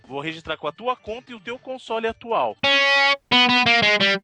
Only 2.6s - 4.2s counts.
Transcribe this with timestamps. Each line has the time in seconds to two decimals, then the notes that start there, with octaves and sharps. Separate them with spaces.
2.64 C#4
3.32 B3
3.49 B3
3.66 A#3
3.82 G#3
4.00 G3